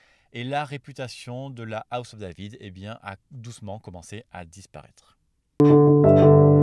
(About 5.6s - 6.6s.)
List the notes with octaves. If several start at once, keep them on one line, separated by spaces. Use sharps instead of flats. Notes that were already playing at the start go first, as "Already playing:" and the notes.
Already playing: D3
D3
D3
G2 E5
D3